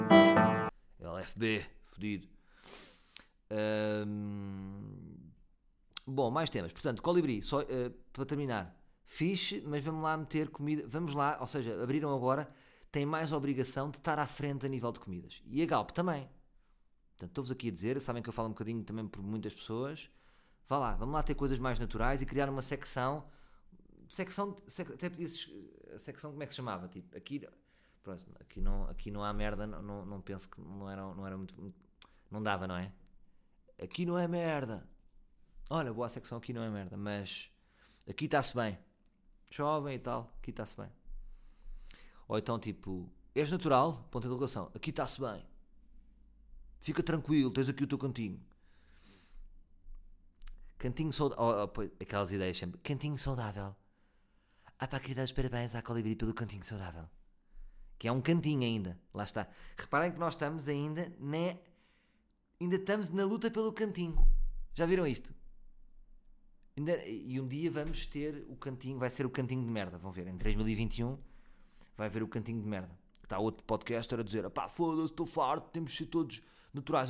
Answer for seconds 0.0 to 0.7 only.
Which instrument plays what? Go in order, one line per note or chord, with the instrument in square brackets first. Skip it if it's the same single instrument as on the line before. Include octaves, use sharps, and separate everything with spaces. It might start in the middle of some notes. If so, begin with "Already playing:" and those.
Already playing: [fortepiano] A2 A3
[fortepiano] G2 G3 [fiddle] E4
[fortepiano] A2 A3